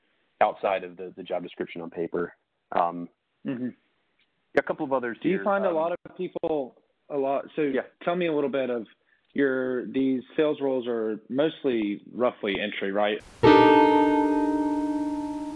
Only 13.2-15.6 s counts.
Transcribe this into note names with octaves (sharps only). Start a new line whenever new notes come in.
D4 D#4 F#4 G4 A4 A#4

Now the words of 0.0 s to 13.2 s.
outside of the, the job description on paper? Um, hmm a couple of others. Do you here, find a um, lot of people a lot? So Yeah. tell me a little bit of your these sales roles are mostly roughly entry, right?